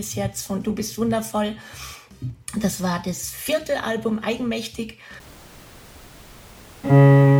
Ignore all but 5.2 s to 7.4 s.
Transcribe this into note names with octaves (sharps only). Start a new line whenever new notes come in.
C#3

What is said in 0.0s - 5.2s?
ist jetzt von Du bist wundervoll. Das war das vierte Album, Eigenmächtig.